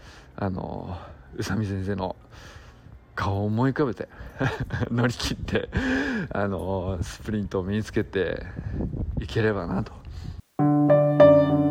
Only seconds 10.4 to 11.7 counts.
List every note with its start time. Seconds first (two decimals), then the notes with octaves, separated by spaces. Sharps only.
10.59 D3
10.88 D3 D5
11.19 F#2 D5
11.50 D3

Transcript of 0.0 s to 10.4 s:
あの宇佐美先生の顔を思い浮かべて乗り切ってあのスプリントを身につけていければなと。